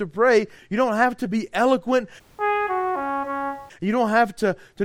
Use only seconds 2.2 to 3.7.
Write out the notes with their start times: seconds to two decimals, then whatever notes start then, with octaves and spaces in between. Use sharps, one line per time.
2.40 G#4
2.69 F#4
2.96 C#4
3.25 C#4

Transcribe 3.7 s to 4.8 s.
You don't have to, to